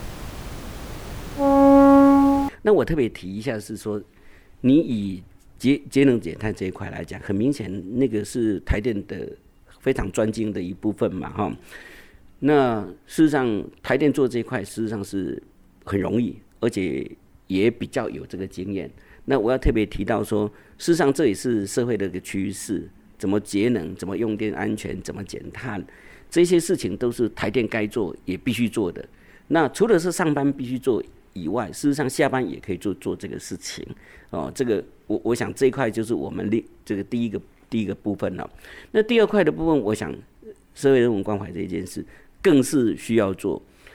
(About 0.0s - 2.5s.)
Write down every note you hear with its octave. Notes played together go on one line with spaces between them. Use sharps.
C#4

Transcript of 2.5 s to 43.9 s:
那我特别提一下是说，你以节节能减碳这一块来讲，很明显那个是台电的非常专精的一部分嘛，哈。那事实上，台电做这一块事实上是很容易，而且也比较有这个经验。那我要特别提到说，事实上这也是社会的一个趋势，怎么节能，怎么用电安全，怎么减碳，这些事情都是台电该做也必须做的。那除了是上班必须做以外，事实上下班也可以做做这个事情。哦，这个我我想这一块就是我们另这个第一个第一个部分了。那第二块的部分，我想社会人文关怀这一件事。更是需要做。